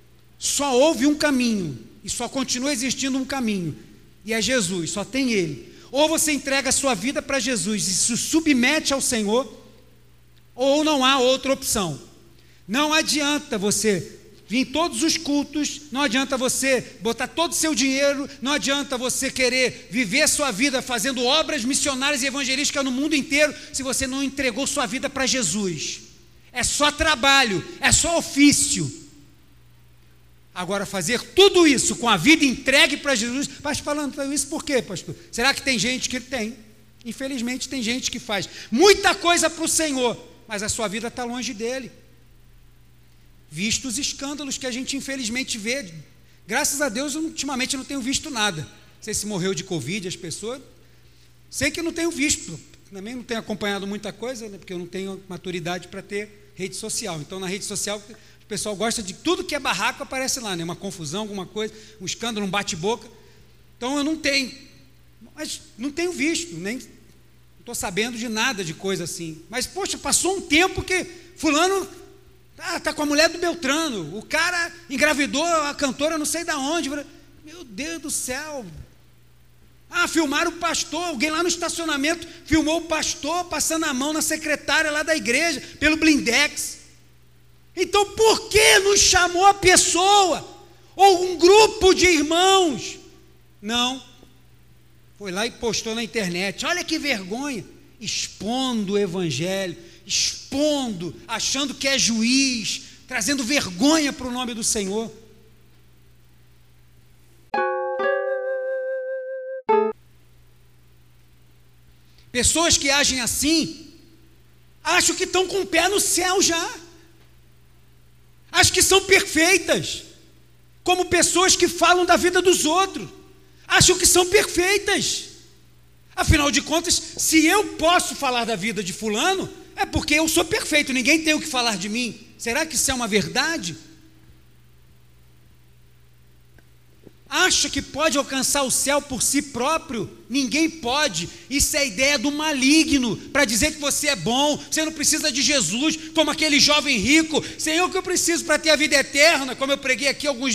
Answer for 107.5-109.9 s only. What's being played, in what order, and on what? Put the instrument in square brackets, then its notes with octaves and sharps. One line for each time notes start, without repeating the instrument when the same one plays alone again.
[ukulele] F#4 G#5 [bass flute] C5
[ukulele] G4 C#5
[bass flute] A3 [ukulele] G#4 A4